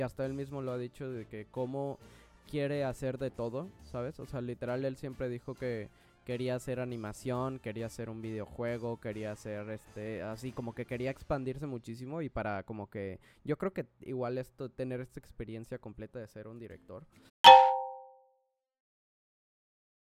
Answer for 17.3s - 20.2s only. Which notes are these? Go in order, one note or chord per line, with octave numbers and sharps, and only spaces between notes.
C5 G5 A5 A#5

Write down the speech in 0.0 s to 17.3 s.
hasta él mismo lo ha dicho de que cómo quiere hacer de todo, ¿sabes? O sea, literal él siempre dijo que quería hacer animación, quería hacer un videojuego, quería hacer este, así como que quería expandirse muchísimo y para como que yo creo que igual esto tener esta experiencia completa de ser un director